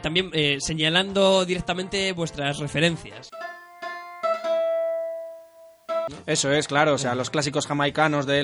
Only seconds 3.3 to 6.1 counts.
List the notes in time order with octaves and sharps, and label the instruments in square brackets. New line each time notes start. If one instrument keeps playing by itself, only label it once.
[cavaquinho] E5
F4 F5
F4 F5
E5
F5
E4 E5
E4 E5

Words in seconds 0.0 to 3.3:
también eh, señalando directamente vuestras referencias,